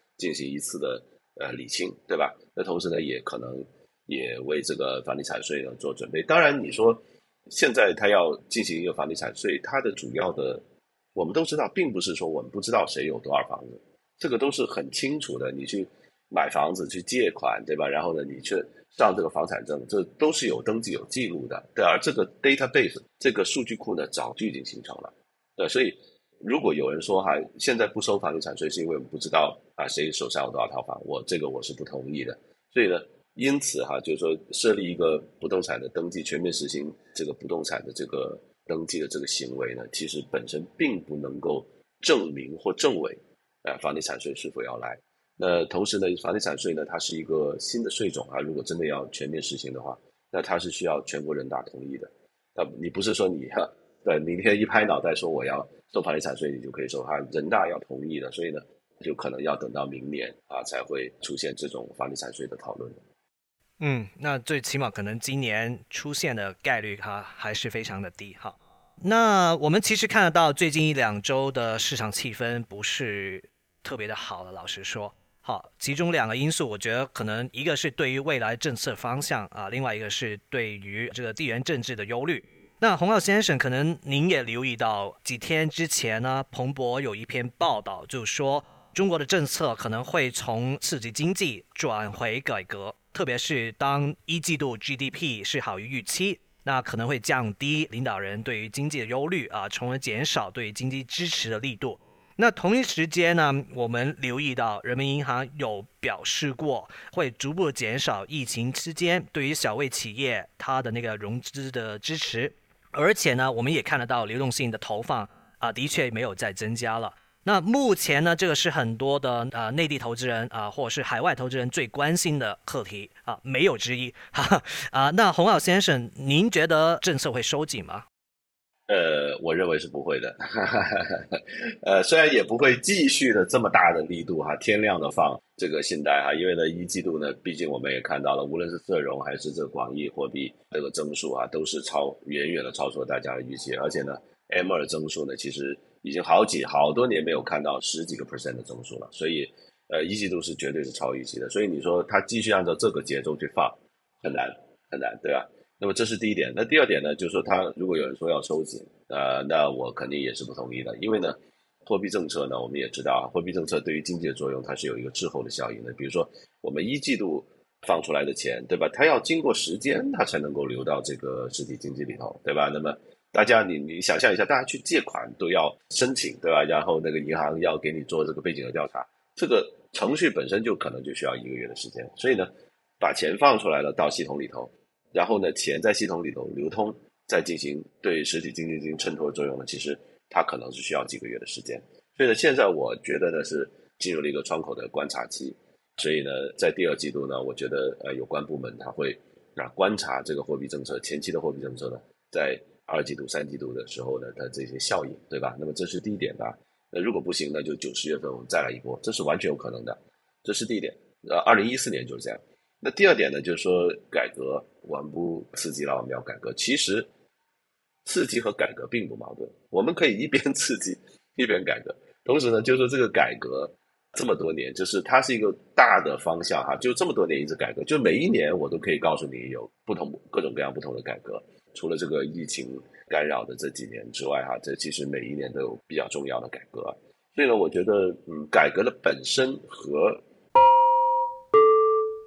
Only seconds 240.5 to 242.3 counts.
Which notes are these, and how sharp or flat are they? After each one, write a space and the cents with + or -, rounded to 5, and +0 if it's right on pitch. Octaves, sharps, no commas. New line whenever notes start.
C5 +0 A#5 +35
A4 +0 D6 +5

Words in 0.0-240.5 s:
进行一次的呃理清，对吧？那同时呢，也可能也为这个房地产税呢做准备。当然，你说现在他要进行一个房地产税，它的主要的我们都知道，并不是说我们不知道谁有多少房子，这个都是很清楚的。你去买房子去借款，对吧？然后呢，你去。上这个房产证，这都是有登记、有记录的，对。而这个 database 这个数据库呢，早就已经形成了，对。所以，如果有人说哈，现在不收房地产税，是因为我们不知道啊谁手上有多少套房，我这个我是不同意的。所以呢，因此哈，就是说设立一个不动产的登记，全面实行这个不动产的这个登记的这个行为呢，其实本身并不能够证明或证伪呃房地产税是否要来。那同时呢，房地产税呢，它是一个新的税种啊。如果真的要全面实行的话，那它是需要全国人大同意的。那你不是说你哈，对，明天一拍脑袋说我要收房地产税，你就可以收哈，人大要同意的。所以呢，就可能要等到明年啊，才会出现这种房地产税的讨论。嗯，那最起码可能今年出现的概率哈还是非常的低哈。那我们其实看得到最近一两周的市场气氛不是特别的好了，老实说。好，其中两个因素，我觉得可能一个是对于未来政策方向啊，另外一个是对于这个地缘政治的忧虑。那洪浩先生，可能您也留意到，几天之前呢，彭博有一篇报道，就说中国的政策可能会从刺激经济转回改革，特别是当一季度 GDP 是好于预期，那可能会降低领导人对于经济的忧虑啊，从而减少对于经济支持的力度。那同一时间呢，我们留意到人民银行有表示过，会逐步减少疫情期间对于小微企业它的那个融资的支持，而且呢，我们也看得到流动性的投放啊，的确没有再增加了。那目前呢，这个是很多的呃内地投资人啊，或者是海外投资人最关心的课题啊，没有之一。哈哈啊，那洪老先生，您觉得政策会收紧吗？呃，我认为是不会的。呃，虽然也不会继续的这么大的力度哈，天量的放这个信贷哈，因为呢一季度呢，毕竟我们也看到了，无论是社融还是这广义货币这个增速啊，都是超远远的超出了大家的预期，而且呢，M 二增速呢，其实。已经好几好多年没有看到十几个 percent 的增速了，所以，呃，一季度是绝对是超预期的。所以你说它继续按照这个节奏去放，很难很难，对吧？那么这是第一点。那第二点呢，就是说它如果有人说要收紧，呃，那我肯定也是不同意的。因为呢，货币政策呢，我们也知道啊，货币政策对于经济的作用，它是有一个滞后的效应的。比如说我们一季度放出来的钱，对吧？它要经过时间，它才能够流到这个实体经济里头，对吧？那么。大家，你你想象一下，大家去借款都要申请，对吧？然后那个银行要给你做这个背景的调查，这个程序本身就可能就需要一个月的时间。所以呢，把钱放出来了到系统里头，然后呢，钱在系统里头流通，再进行对实体经济进行衬托作用呢，其实它可能是需要几个月的时间。所以呢，现在我觉得呢是进入了一个窗口的观察期。所以呢，在第二季度呢，我觉得呃有关部门他会啊观察这个货币政策前期的货币政策呢，在。二季度、三季度的时候呢，它这些效应，对吧？那么这是第一点吧。那如果不行呢，就九十月份我们再来一波，这是完全有可能的。这是第一点。呃，二零一四年就是这样。那第二点呢，就是说改革，我们不刺激了，我们要改革。其实刺激和改革并不矛盾，我们可以一边刺激一边改革。同时呢，就是说这个改革这么多年，就是它是一个大的方向哈，就这么多年一直改革，就每一年我都可以告诉你有不同各种各样不同的改革。除了这个疫情干扰的这几年之外，哈，这其实每一年都有比较重要的改革。所以呢，我觉得，嗯，改革的本身和